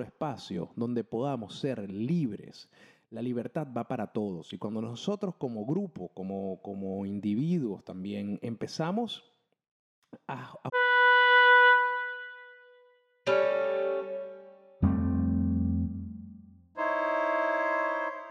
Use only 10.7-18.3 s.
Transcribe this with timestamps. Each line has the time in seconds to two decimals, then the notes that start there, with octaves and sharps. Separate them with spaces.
10.74 B4
13.27 G3 A3 C#4
14.82 F2 G3 A3 C4
16.77 D#4 E4 C5 C#5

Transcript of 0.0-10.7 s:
espacio, donde podamos ser libres. La libertad va para todos. Y cuando nosotros como grupo, como, como individuos también empezamos a,